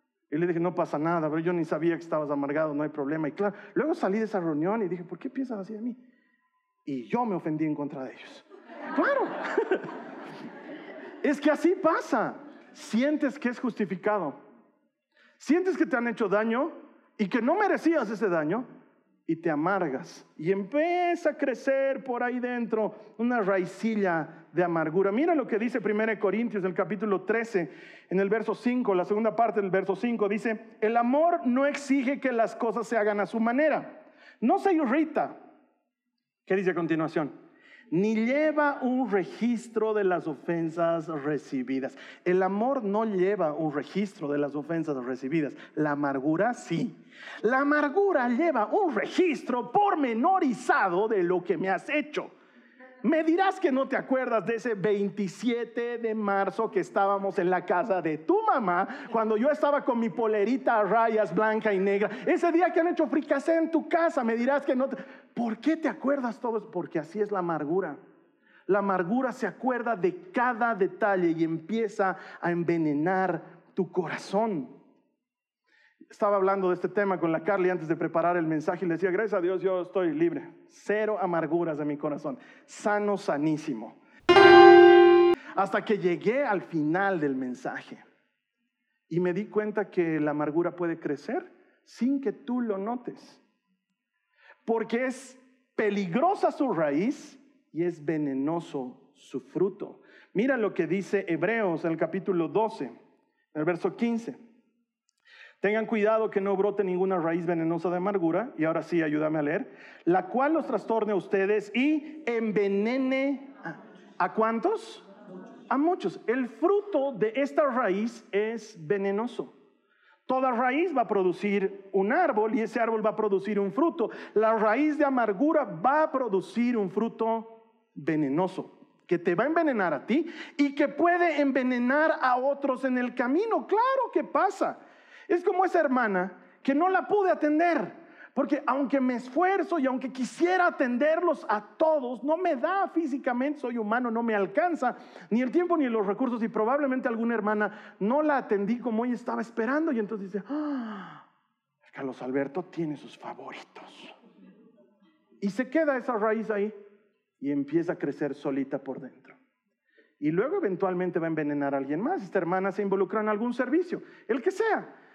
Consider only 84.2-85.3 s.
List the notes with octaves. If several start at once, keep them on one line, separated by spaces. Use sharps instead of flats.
F4
G4
F4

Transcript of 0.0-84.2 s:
Y le dije, no pasa nada, pero yo ni sabía que estabas amargado, no hay problema. Y claro, luego salí de esa reunión y dije, ¿por qué piensas así de mí? Y yo me ofendí en contra de ellos. Claro. es que así pasa. Sientes que es justificado. Sientes que te han hecho daño y que no merecías ese daño y te amargas y empieza a crecer por ahí dentro una raicilla de amargura. Mira lo que dice 1 Corintios el capítulo 13, en el verso 5, la segunda parte del verso 5 dice, el amor no exige que las cosas se hagan a su manera, no se irrita. ¿Qué dice a continuación? Ni lleva un registro de las ofensas recibidas. El amor no lleva un registro de las ofensas recibidas. La amargura sí. La amargura lleva un registro pormenorizado de lo que me has hecho. Me dirás que no te acuerdas de ese 27 de marzo que estábamos en la casa de tu mamá, cuando yo estaba con mi polerita a rayas blanca y negra. Ese día que han hecho fricasé en tu casa, me dirás que no te... ¿Por qué te acuerdas todo? Porque así es la amargura. La amargura se acuerda de cada detalle y empieza a envenenar tu corazón. Estaba hablando de este tema con la Carly antes de preparar el mensaje y le decía, gracias a Dios yo estoy libre, cero amarguras de mi corazón, sano, sanísimo.